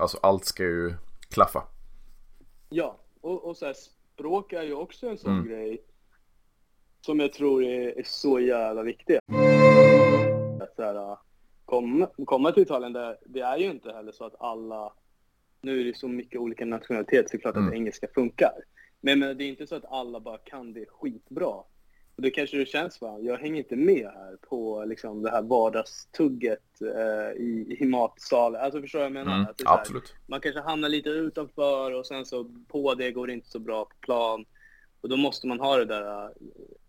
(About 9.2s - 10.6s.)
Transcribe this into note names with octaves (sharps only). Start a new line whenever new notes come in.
A2 D3 C5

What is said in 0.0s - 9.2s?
Alltså allt ska ju klaffa. Ja, och, och så här, språk är ju också en sån mm. grej som jag tror är, är så jävla viktigt.